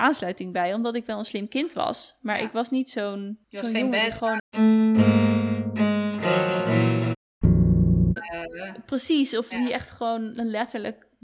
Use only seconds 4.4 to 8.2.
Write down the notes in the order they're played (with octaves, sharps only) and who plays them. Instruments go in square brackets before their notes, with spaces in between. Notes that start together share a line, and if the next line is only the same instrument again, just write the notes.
[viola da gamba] A3
G#2 A#3
G#3
D#3 F3 F#3
A#2 E3 F#3
[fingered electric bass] A#1 F2 D#3 F#3